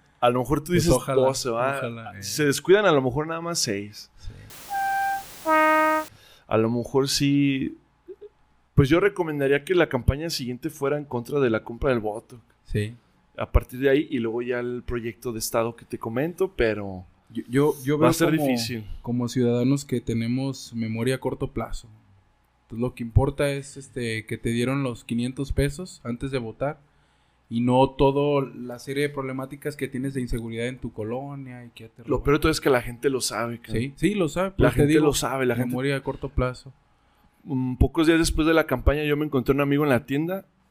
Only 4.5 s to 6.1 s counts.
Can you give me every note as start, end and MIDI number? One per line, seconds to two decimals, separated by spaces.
4.71 5.19 79
5.47 5.99 63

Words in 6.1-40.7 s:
A lo mejor sí. Pues yo recomendaría que la campaña siguiente fuera en contra de la compra del voto. Sí. A partir de ahí, y luego ya el proyecto de Estado que te comento, pero Yo, yo, yo va veo a ser como, difícil. como ciudadanos que tenemos memoria a corto plazo. Entonces lo que importa es este que te dieron los 500 pesos antes de votar y no toda la serie de problemáticas que tienes de inseguridad en tu colonia y que te Lo peor de todo es que la gente lo sabe. cabrón. Sí, sí, lo sabe. La pues te gente digo, lo sabe. La gente memoria a corto plazo. Mm, pocos días después de la campaña yo me encontré un amigo en la tienda